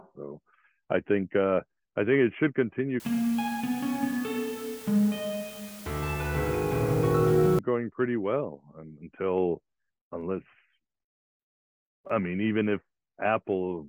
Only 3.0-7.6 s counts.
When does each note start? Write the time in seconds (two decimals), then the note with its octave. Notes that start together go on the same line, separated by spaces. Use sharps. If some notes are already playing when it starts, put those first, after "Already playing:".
3.06 A#3
3.38 G#5
3.63 B3
3.82 C#4
4.03 B3
4.25 A4
4.87 G#3
5.12 D#5
5.86 D2
6.03 A5
6.20 B4
6.34 G#1
6.54 D#7
6.71 D#1
6.89 D#3
7.03 F#4
7.14 E6
7.26 A#3
7.43 F#3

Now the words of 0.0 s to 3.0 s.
So I think uh, I think it should continue